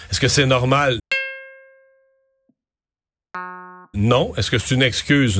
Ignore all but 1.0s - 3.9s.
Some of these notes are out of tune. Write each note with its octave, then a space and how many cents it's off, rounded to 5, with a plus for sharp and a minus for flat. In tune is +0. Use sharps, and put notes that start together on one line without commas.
C5 +35
F#3 -40